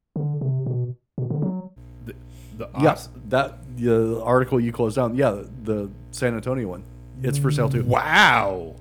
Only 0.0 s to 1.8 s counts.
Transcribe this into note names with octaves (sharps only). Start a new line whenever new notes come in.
D3
C3
B2
B2
D3
F#3